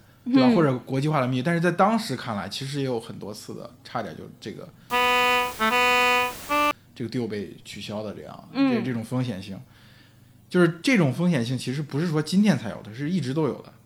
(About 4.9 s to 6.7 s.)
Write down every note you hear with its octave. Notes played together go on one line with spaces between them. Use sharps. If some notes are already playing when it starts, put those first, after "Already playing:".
B3
A3
B3
D4